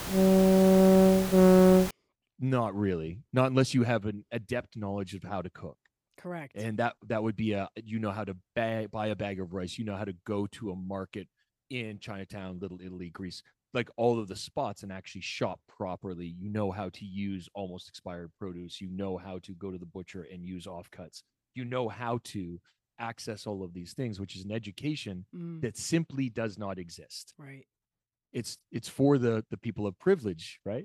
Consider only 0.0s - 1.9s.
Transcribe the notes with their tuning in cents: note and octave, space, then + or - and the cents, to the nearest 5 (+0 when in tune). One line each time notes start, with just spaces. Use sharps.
F#3 +40
F#3 +5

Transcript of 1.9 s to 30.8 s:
Not really. Not unless you have an adept knowledge of how to cook. correct? and that that would be a you know how to buy, buy a bag of rice you know how to go to a market in chinatown little italy greece like all of the spots and actually shop properly. You know how to use almost expired produce. You know how to go to the butcher and use offcuts. You know how to access all of these things which is an education Mm, that simply does not exist. Right. it's it's for the the people of privilege right?